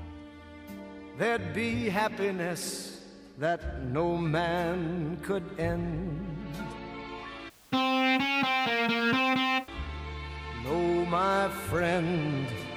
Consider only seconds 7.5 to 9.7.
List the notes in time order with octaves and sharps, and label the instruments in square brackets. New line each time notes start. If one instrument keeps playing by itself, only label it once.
[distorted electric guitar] C4
C#4
C4
A#3
A#3
C4
C4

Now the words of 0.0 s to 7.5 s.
There'd be happiness that no man could end.